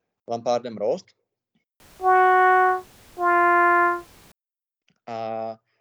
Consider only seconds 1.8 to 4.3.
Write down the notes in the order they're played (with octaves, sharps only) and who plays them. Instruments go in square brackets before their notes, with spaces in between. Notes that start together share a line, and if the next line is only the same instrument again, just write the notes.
[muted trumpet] F#4
F4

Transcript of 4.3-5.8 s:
a